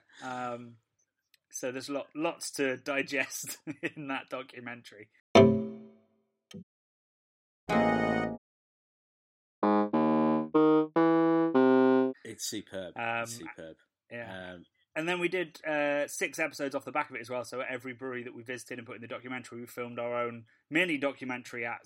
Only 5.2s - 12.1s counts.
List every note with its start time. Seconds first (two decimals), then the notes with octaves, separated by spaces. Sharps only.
5.35 A2 C3
7.69 A1 G#3 A#3 C4 D#5 F#5
9.63 G#2
9.93 D#2
10.54 D#3
10.96 E3
11.55 C3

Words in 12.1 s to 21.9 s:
It's superb. Um, it's superb. Yeah. Um, And then we did uh, six episodes off the back of it as well. So every brewery that we visited and put in the documentary, we filmed our own mini documentary at.